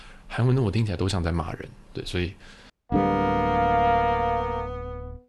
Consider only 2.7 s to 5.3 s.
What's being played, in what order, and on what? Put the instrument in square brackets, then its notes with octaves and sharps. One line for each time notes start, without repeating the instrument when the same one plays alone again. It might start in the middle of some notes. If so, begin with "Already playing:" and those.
[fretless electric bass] D1 D3 G3 [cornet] A#3 [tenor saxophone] B3 [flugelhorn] F5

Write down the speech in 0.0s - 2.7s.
韩文的我听起来都像在骂人，对，所以，